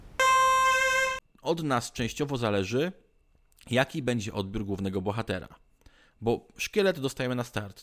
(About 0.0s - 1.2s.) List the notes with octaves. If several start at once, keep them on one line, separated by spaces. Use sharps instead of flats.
C5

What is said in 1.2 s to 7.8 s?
od nas częściowo zależy, jaki będzie odbiór głównego bohatera. Bo szkielet dostajemy na start.